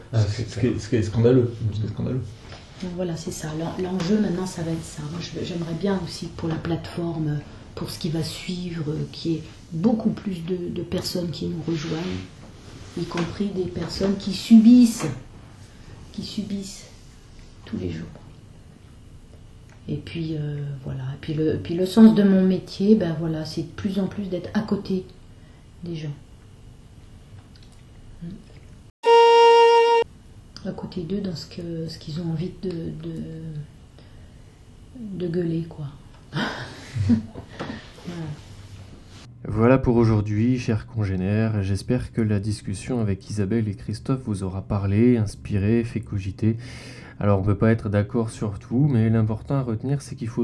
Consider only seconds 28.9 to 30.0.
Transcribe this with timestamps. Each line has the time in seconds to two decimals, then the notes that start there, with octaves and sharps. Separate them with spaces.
29.05 A#4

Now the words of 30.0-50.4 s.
À côté d'eux dans ce que ce qu'ils ont envie de gueuler quoi. Voilà. Voilà pour aujourd'hui, chers congénères. J'espère que la discussion avec Isabelle et Christophe vous aura parlé, inspiré, fait cogiter. Alors on peut pas être d'accord sur tout, mais l'important à retenir c'est qu'il faut